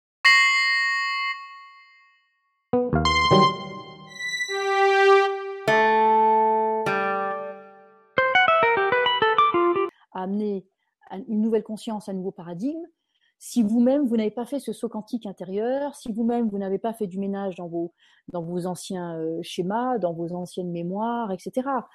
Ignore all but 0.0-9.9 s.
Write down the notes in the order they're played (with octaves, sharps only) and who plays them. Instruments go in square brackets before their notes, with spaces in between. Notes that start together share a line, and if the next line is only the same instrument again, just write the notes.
[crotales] C#6 A#6 C7 F#7
[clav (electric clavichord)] B3
D#2 F5
[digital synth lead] C6
[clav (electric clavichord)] D#3 F#3 G3
[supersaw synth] B6
G4
[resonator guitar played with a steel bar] A3
G3
[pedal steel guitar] C5
F#5
E5
A#4
G4
B4
B5
A4
D6
F4
G4